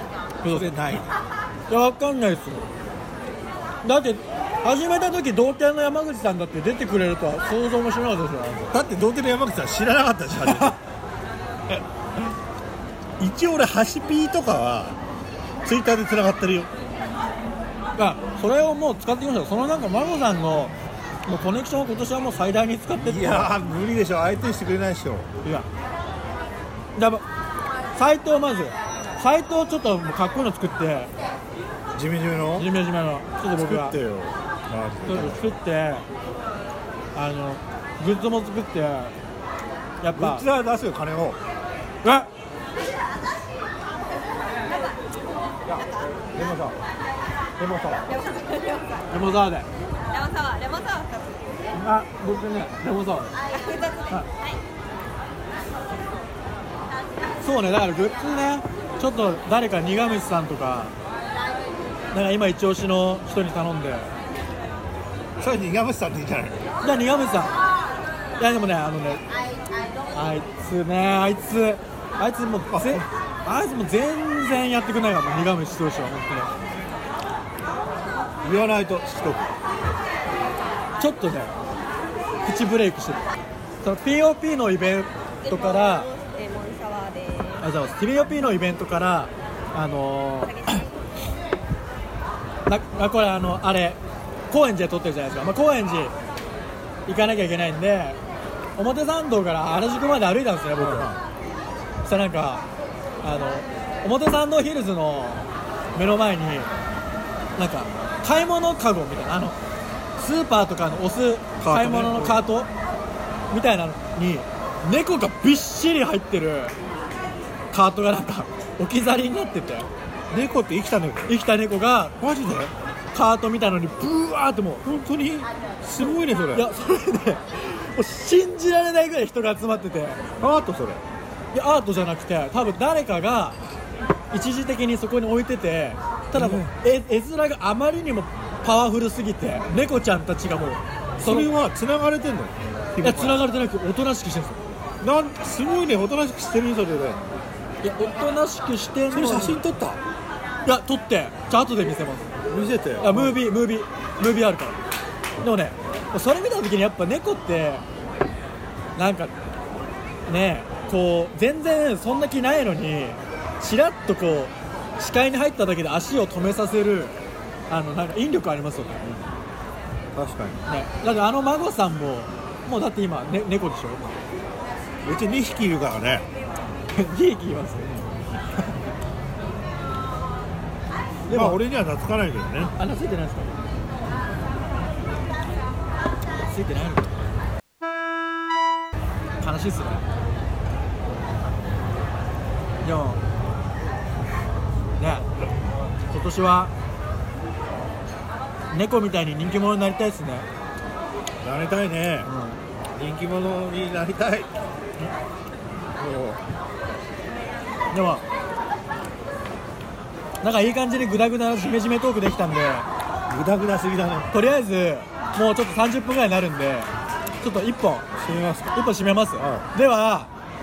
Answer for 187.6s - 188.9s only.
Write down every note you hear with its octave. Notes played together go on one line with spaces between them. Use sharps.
E4
B5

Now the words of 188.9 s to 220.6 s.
悲しいっすね。でも。ね。今年は。猫みたいに人気者になりたいですね。なりたいねう人気者になりたい。でも。なんかいい感じにグダグダなジメジメトークできたんで。うグダグダすぎだねとりあえず。もうちょっと30分ぐらいになるんで。ちょっと一本。閉めますか一本締めます、はでは